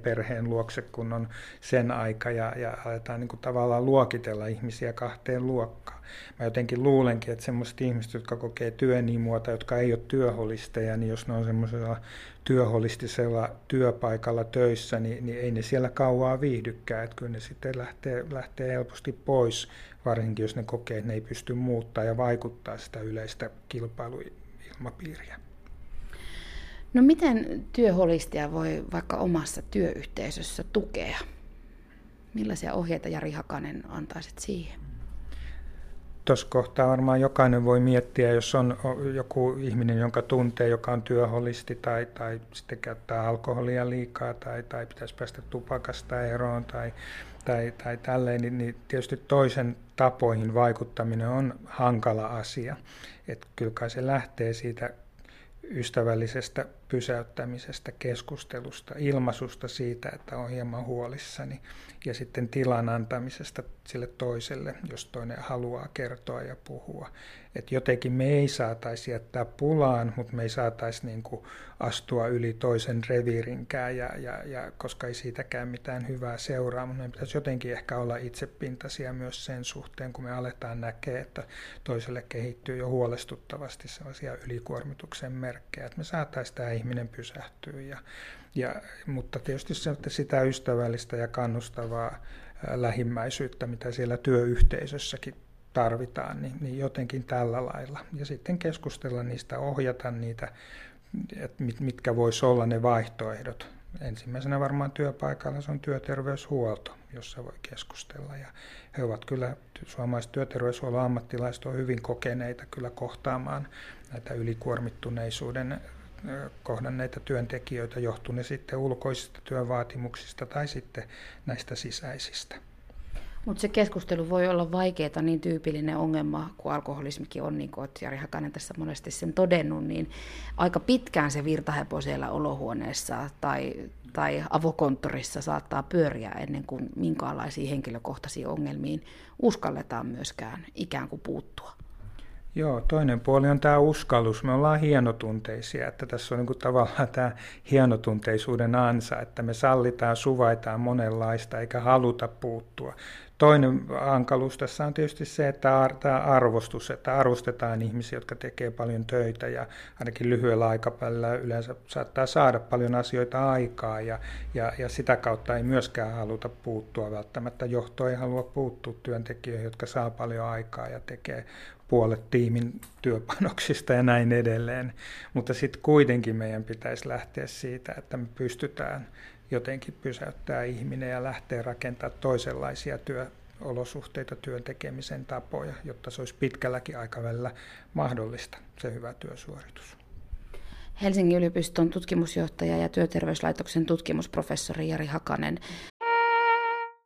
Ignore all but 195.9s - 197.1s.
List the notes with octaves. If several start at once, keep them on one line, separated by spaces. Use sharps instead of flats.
A#4